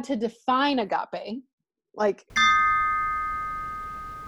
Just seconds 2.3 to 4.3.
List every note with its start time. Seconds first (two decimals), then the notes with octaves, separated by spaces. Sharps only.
2.36 D#6 G6 A6 C7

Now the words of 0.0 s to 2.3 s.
to define agape like